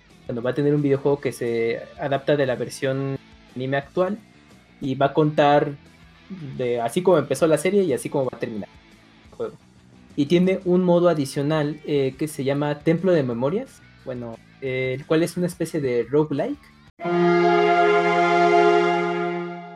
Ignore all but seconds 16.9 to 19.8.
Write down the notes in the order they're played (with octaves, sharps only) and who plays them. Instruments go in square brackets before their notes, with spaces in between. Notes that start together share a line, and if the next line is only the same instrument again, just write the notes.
[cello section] F3 [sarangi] F4 [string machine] G#4 F5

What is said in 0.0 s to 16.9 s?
cuando va a tener un videojuego que se adapta de la versión anime actual y va a contar de así como empezó la serie y así como va a terminar el juego. Y tiene un modo adicional eh, que se llama Templo de Memorias, bueno, el cual es una especie de roguelike